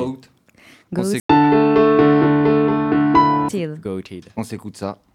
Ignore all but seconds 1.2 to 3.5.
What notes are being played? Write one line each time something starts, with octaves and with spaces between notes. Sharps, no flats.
D3 A5
A3
A3
D3
D3
A3
A3
D3
D3 B5